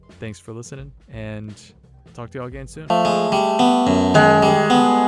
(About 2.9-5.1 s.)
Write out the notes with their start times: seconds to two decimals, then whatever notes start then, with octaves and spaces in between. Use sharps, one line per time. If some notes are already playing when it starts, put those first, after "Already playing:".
Already playing: F3 A3
3.05 G#3
3.32 G3
3.59 B3
3.87 F#2
4.14 D#3 G#3
4.43 G3
4.70 B3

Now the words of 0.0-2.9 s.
Thanks for listening, and talk to y'all again soon.